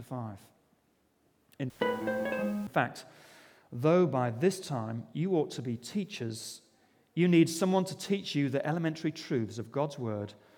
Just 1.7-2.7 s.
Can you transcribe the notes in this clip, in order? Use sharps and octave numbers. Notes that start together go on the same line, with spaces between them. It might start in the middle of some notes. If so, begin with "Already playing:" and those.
A2 B4
A2
C5
A2
C#5
C5
G#3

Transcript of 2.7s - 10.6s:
fact, though by this time you ought to be teachers, you need someone to teach you the elementary truths of God's word